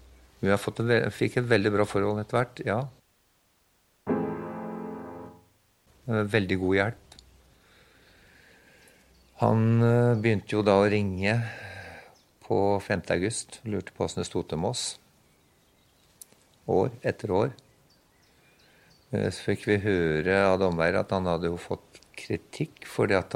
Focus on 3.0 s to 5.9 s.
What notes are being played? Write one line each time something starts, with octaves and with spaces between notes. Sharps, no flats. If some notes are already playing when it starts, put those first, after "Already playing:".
F2 A2 E3 G#3 A3 C4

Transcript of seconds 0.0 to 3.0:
vi en, fikk et veldig bra forhold etter hvert. Ja,